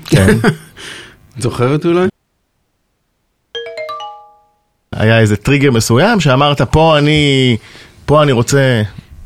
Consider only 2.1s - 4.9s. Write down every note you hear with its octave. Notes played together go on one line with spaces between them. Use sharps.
A#4
E5
D#5
D6
G#5